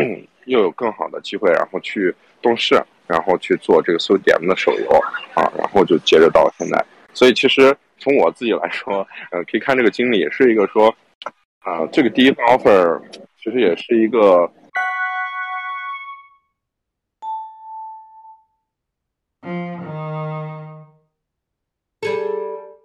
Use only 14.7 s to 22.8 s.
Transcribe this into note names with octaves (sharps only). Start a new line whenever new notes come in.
F#5 C#6 F#6 B6
A5
F3
D#3
G3 G#4 A4